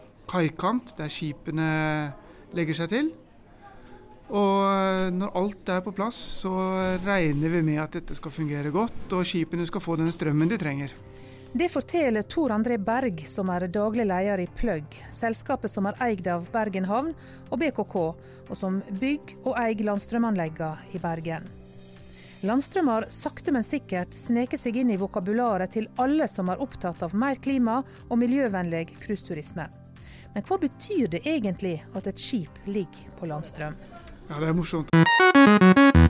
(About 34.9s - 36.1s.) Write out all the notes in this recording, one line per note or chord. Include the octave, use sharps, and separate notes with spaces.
E3
A#5
F#4
C#4
G#3
F#3
C#4
E2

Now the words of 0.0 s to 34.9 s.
kaikant, der skipene legger seg til. Og eh, når alt er på plass, så regner vi med at dette skal fungere godt, og skipene skal få den strømmen de trenger. Det forteller Tor André Berg, som er daglig leder i Plugg, selskapet som er eid av Bergen havn og BKK, og som bygger og eier landstrømanleggene i Bergen. Landstrøm har sakte, men sikkert sneket seg inn i vokabularet til alle som er opptatt av mer klima og miljøvennlig cruiseturisme. Men hva betyr det egentlig at et skip ligger på landstrøm? Ja, Det er morsomt